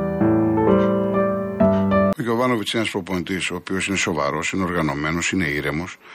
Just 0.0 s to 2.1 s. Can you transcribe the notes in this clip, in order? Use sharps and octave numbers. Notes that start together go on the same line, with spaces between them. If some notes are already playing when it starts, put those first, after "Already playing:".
Already playing: E2 G3 D5
A2
A4
G3 C5
G3 D5
G2 E5
D5